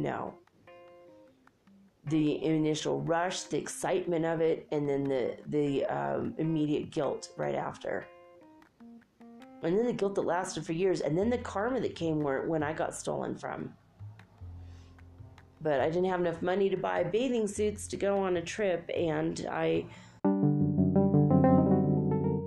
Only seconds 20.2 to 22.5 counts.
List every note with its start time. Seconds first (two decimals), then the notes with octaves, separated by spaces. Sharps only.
20.25 G3 D4
20.43 D3
20.61 F#2
20.78 F#2
20.96 G3
21.14 D3
21.31 F#2 C4
21.44 C4
21.49 F#2
21.58 D#4
21.66 G3
21.71 F#4
21.84 D3
21.97 A4
22.03 F#2
22.11 A4
22.20 F#2 A#4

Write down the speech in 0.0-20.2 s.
know. The initial rush, the excitement of it, and then the, the um, immediate guilt right after. And then the guilt that lasted for years, and then the karma that came where, when I got stolen from. But I didn't have enough money to buy bathing suits to go on a trip, and I,